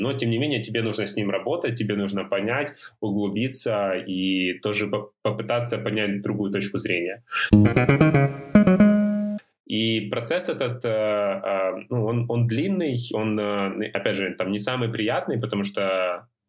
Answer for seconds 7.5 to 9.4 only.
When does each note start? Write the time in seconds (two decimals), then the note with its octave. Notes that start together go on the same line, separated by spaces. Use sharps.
7.53 G#2
7.65 A#2
7.76 B2
7.89 C#3
8.01 D#3
8.14 C#3
8.55 G#3
8.67 F#3
8.80 G#3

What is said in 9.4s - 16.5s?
И процесс этот, э, э, ну, он, он длинный, он, э, опять же, там не самый приятный, потому что